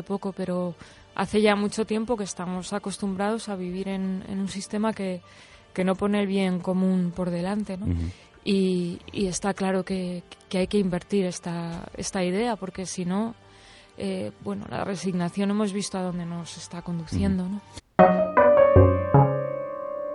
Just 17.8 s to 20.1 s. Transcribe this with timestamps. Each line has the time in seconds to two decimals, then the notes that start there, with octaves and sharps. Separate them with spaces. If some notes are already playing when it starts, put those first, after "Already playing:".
17.99 F#3 D#5
18.18 D#5
18.37 B3 D5
18.57 C#5
18.76 F#2 C5
19.14 C#3